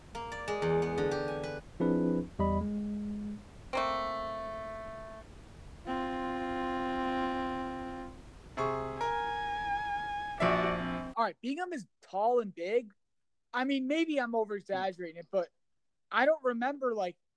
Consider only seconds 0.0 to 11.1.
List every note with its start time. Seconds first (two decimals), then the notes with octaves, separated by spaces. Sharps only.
0.15 A#3
0.32 D5
0.48 G#3
0.62 E2
0.82 B3
0.98 D3
1.11 G4
1.28 G#5
1.43 B4
1.80 F3 C4 D4 E4 G#4 B4
2.39 E2 G3 D#5 B5
2.61 G#3
3.73 A3 A#3 C4
5.87 C4 F4
8.57 C3 G#4 C#6
9.01 A#4 G#5
10.40 A#1 F3 F#4 D5 E5
10.79 C4